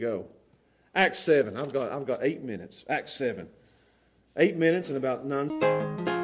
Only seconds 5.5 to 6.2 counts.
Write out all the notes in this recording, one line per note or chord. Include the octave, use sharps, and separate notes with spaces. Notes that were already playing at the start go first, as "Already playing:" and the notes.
Already playing: D#4
D#3 G#4 C5
G#3
F3
F4 G#4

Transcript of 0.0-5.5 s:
go. Acts 7. I've got, I've got eight minutes. Acts 7. Eight minutes and about nine